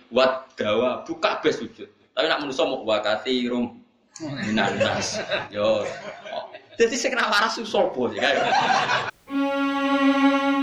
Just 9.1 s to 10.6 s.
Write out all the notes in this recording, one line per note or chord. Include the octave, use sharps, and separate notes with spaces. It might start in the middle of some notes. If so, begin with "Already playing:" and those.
C#4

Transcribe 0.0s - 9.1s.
wad dawabu kabeh sujud. Tapi nak manusia mau wakati rum minan Yo jadi saya kena waras sih kayak.